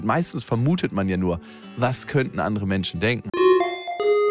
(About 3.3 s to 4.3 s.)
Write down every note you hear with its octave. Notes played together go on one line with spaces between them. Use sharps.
F4 F#4
F5
G#4